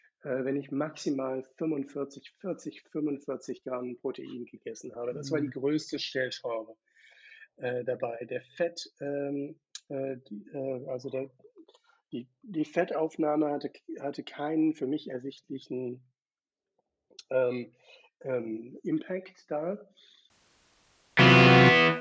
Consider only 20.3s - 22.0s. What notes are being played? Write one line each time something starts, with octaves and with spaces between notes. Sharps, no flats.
C3 E3 F#3 B3 F4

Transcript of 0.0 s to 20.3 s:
äh, wenn ich maximal 45, 40, 45 Gramm Protein gegessen habe. Das war die mhm. größte Stellschraube äh, dabei. Der Fett, ähm, äh, die, äh, also der, die, die Fettaufnahme hatte, hatte keinen für mich ersichtlichen ähm, ähm, Impact da